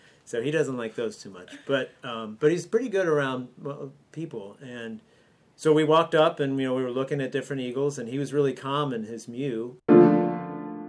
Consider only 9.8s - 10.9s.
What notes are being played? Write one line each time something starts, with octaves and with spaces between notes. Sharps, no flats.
D3 F3 A3 D4 F4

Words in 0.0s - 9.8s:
So he doesn't like those too much, but um, but he's pretty good around people. And so we walked up, and you know we were looking at different eagles, and he was really calm in his mew.